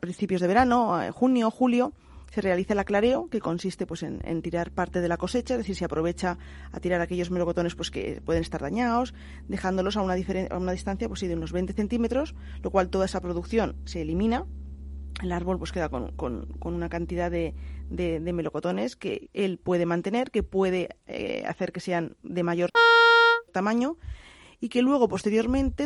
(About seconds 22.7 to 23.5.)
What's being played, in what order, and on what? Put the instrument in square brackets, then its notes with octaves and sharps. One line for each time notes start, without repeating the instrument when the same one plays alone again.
[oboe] A#4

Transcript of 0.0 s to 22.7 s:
principios de verano, eh, junio, julio, se realiza el aclareo, que consiste pues en, tirar parte de la cosecha, es decir, se aprovecha a tirar aquellos melocotones pues que pueden estar dañados, dejándolos a una, a una distancia pues, de unos 20 centímetros, lo cual toda esa producción se elimina. El árbol pues queda con, con, una cantidad de, de, melocotones que él puede mantener, que puede eh, hacer que sean de mayor